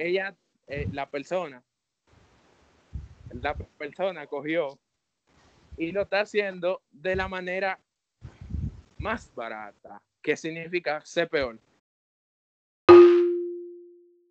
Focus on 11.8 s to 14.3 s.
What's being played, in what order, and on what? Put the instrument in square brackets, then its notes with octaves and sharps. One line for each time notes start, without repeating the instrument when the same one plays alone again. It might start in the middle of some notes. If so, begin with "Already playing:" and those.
[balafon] F4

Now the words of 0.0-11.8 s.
Ella, eh, la persona, la persona cogió y lo está haciendo de la manera más barata, que significa ser peor.